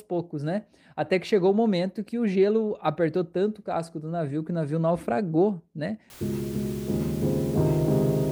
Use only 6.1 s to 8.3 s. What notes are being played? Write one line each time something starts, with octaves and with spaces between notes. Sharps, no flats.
C#2 B2 G#3
C#2 B2 G#3
D#2 C#3 F3 G#3 C4
D#2 C#3 F3 G#3 C4
C#2 C3 D#3 G#3
C#2 C3 D#3 G#3